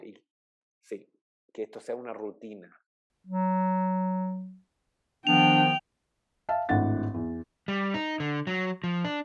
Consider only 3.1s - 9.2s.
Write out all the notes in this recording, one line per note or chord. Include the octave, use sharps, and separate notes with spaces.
F#3
D#3 F3 B3 D4 G5 F7
E5 F5 A5
G#1 A2 D4 F#5 A6
E2
G3
D#4
D3
F#3
F3
D4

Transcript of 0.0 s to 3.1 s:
Eh, sí, que esto sea una rutina,